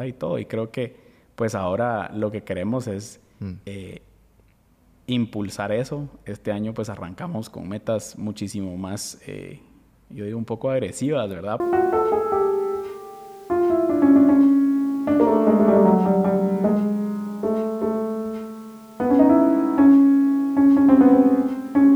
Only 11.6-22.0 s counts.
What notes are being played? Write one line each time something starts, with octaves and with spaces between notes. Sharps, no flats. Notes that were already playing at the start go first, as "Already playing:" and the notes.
Already playing: F4
F#4
A4
G#4
G4
F4
E4
D4
C#4
D4
C#4
D4
A#3
A3
G#3
A3
G3
G#3
F#3
G3
G3
G#3
A3
A3
B3
C#4
D#4
E4
C#4
C#4
C#4
C4
B3
C4
C#4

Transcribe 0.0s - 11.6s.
Y todo. Y creo que pues ahora lo que queremos es... Mm impulsar eso. Este año pues arrancamos con metas muchísimo más, eh, yo digo un poco agresivas, ¿verdad?